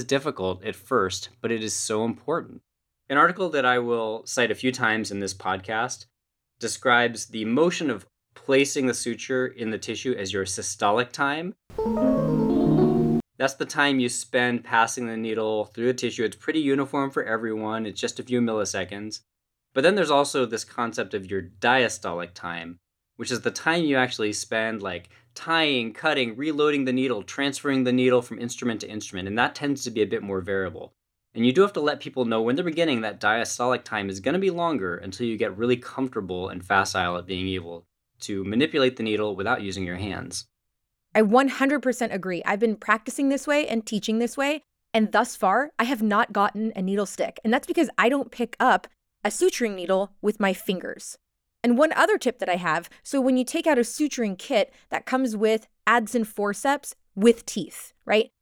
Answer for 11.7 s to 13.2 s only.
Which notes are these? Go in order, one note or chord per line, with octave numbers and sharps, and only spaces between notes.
A4
A3 A#4
D#5
C4
C#5
D#3 C5
A#4
A3
A4
C#4 F4
D#4
F4
D#3 D#4
F#4
A#3 F4
D#3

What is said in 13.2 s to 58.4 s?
That's the time you spend passing the needle through the tissue. It's pretty uniform for everyone, it's just a few milliseconds. But then there's also this concept of your diastolic time, which is the time you actually spend like tying, cutting, reloading the needle, transferring the needle from instrument to instrument, and that tends to be a bit more variable. And you do have to let people know when they're beginning that diastolic time is going to be longer until you get really comfortable and facile at being able to manipulate the needle without using your hands. I 100% agree. I've been practicing this way and teaching this way, and thus far, I have not gotten a needle stick. And that's because I don't pick up a suturing needle with my fingers. And one other tip that I have so when you take out a suturing kit, that comes with Adson forceps with teeth, right?